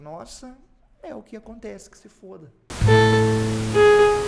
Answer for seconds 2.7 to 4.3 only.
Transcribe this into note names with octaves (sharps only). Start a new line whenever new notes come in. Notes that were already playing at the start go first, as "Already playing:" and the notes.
G#2
A2 A4
G#4